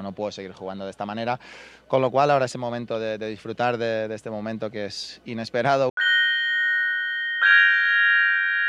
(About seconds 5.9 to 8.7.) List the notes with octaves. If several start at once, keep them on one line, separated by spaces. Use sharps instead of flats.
F#6 G6 A#6 G7
F6 G6 G#6 A#6 D7 F7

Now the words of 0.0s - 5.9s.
No puedo seguir jugando de esta manera. Con lo cual, ahora es el momento de, disfrutar de, este momento que es inesperado,